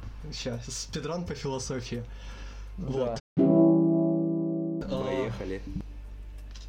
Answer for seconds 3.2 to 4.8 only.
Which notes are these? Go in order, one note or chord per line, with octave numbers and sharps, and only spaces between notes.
E3 G3 C#4 E4 G4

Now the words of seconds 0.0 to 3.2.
Сейчас, спидран по философии. Да, вот.